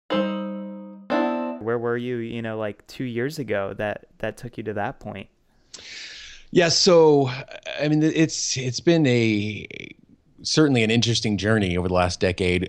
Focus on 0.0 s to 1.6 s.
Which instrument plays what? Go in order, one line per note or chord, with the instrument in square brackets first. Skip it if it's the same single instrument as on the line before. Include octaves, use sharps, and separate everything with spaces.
[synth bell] G3 E6 F#7 [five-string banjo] D#4 C5
[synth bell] B3 F#5 [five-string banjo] C4 D4 E4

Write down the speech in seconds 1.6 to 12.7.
Where were you, you know, like two years ago that that took you to that point? Yeah, so I mean, it's it's been a certainly an interesting journey over the last decade.